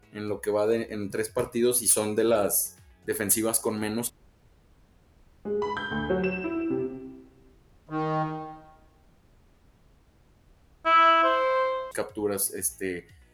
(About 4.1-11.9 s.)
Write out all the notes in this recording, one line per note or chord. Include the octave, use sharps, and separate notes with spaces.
G#3
B5
G6
D2
F#3
E7
E4
C3
D#3
E4
C5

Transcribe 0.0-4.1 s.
en lo que va de, en tres partidos y son de las defensivas con menos